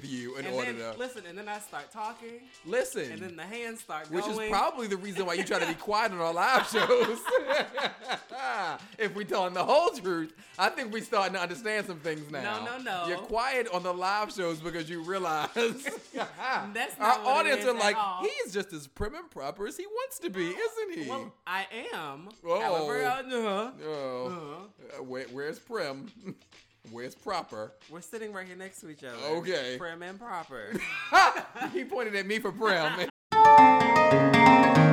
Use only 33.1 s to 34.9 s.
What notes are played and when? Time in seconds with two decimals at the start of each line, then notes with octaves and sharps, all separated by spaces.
33.32 A4
33.45 D5
33.58 C4
33.80 A#3
33.96 D#5
34.11 C#3
34.33 A#3
34.46 C4
34.63 C#5
34.75 D#3